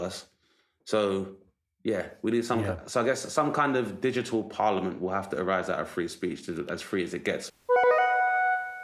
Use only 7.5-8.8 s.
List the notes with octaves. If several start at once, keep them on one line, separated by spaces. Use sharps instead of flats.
B4
F#5
B4
D#5
F#5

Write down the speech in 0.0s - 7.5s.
us. So yeah, we need some. Yeah. So I guess some kind of digital parliament will have to arise out of free speech, to, as free as it gets.